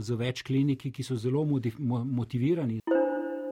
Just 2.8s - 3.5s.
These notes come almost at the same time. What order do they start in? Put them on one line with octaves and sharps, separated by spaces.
E4 C5 D4